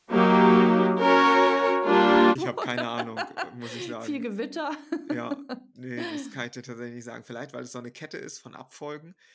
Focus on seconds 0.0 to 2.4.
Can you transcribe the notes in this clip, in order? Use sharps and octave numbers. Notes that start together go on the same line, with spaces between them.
F#3 A#3 D#4 G4
C#4 F#4 A#4 C#5
G3 A#3 D4 F4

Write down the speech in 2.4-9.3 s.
Ich habe keine Ahnung, muss ich sagen. Viel Gewitter. Ja, nee, das kann ich dir tatsächlich nicht sagen. Vielleicht, weil es so eine Kette ist von Abfolgen,